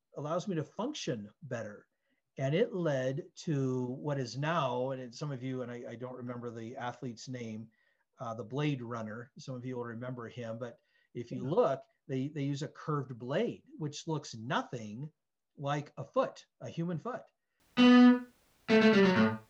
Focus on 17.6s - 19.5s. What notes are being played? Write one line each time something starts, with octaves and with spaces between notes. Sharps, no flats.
B3
A3
A3
G3
F#3
A2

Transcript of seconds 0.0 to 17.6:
allows me to function better? And it led to what is now, and some of you, and I, I don't remember the athlete's name, uh, the Blade Runner. Some of you will remember him, but if you look, they, they use a curved blade, which looks nothing like a foot, a human foot.